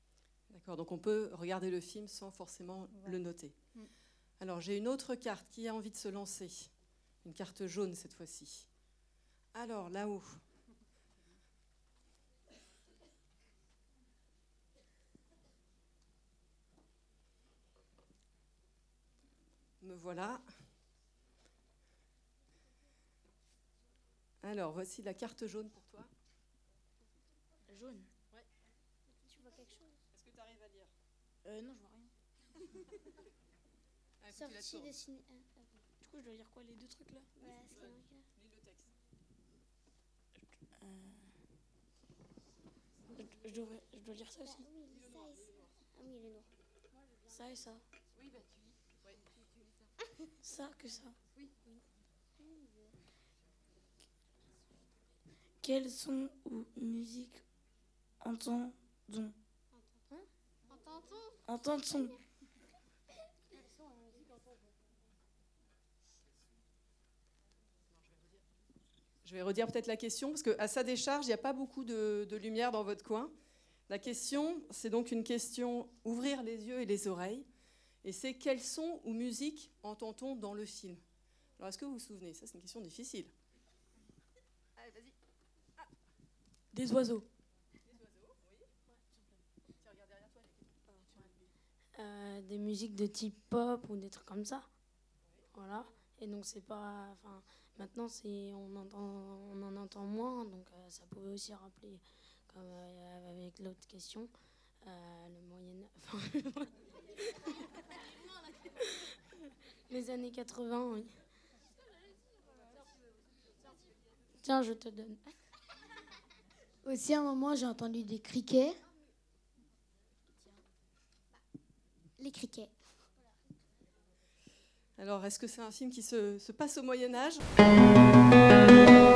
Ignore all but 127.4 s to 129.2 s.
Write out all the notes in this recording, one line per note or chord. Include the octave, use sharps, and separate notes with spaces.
G#3
B2
B2
B2
B3
G#3
B3
B3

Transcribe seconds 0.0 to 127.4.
D'accord, donc on peut regarder le film sans forcément le noter. Mm. Alors j'ai une autre carte qui a envie de se lancer. Une carte jaune cette fois-ci. Alors là-haut. Me voilà. Alors voici la carte jaune pour toi. Jaune Euh, non, je vois rien. ah, Sortie de ciné. Ah, du coup, je dois lire quoi Les deux trucs là Ouais, ce qu'il Lis le texte. Euh... Je, dois, je dois lire ça aussi bah, oui, ça et ça. Ah oui, il est noir. Ça et ça. Oui, bah tu lis. Ouais, tu lis ça. ça que ça Oui. oui. Quels sons ou musique entendons Entendre son. Je vais redire peut-être la question, parce qu'à sa décharge, il n'y a pas beaucoup de, lumière dans votre coin. La question, c'est donc une question ouvrir les yeux et les oreilles. Et c'est quels sons ou musique entend-on dans le film? Alors, est-ce que vous vous souvenez? Ça, c'est une question difficile. Allez, vas-y. Des oiseaux. Euh, des musiques de type pop ou des trucs comme ça. Voilà. Et donc c'est pas, enfin, maintenant c'est, on entend, on en entend moins, donc euh, ça pouvait aussi rappeler, comme euh, avec l'autre question, le Moyen, les années 80. Oui. Tiens, je te donne. Aussi à un moment j'ai entendu des criquets. Les criquets. Alors, est-ce que c'est un film qui se, passe au Moyen Âge?